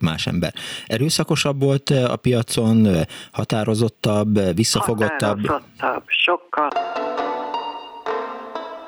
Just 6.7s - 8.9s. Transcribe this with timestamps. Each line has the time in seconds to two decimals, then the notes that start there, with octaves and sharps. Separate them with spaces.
6.71 F#3 F5
6.96 D3 B3 E5
7.17 F#3 B3 D4
7.54 A#5
8.06 A3 A#3 C4
8.55 E4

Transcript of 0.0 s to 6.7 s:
más ember? Erőszakosabb volt a piacon, határozottabb, visszafogottabb? Határozottabb, sokkal